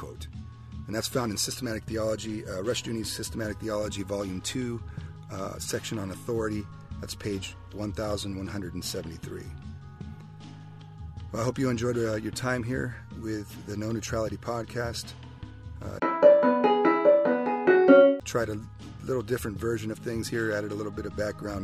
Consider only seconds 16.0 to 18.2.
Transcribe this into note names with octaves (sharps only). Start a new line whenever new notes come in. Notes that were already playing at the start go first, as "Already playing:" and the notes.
E4
D5
B3
G#4
E4
D5
B3
G#4
F#4
C#4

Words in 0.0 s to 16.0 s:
quote. And that's found in Systematic Theology, uh, Systematic Theology, Volume 2, uh, section on authority. That's page 1173. Well, I hope you enjoyed uh, your time here with the No Neutrality podcast. Uh,